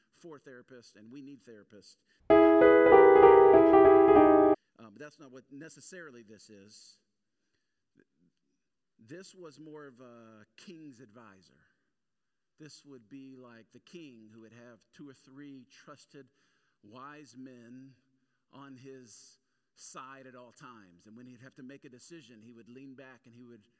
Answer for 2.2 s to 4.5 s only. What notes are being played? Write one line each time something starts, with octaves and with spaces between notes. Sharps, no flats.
E4 G#4
G#4 B4
B4
G4 A#4
G#4
G4 A#4
E4 G#4
G4
E4 G#4
G#4
D#4 G4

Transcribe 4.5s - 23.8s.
Um, but that's not what necessarily this is. This was more of a king's advisor. This would be like the king who would have two or three trusted, wise men on his side at all times. And when he'd have to make a decision, he would lean back and he would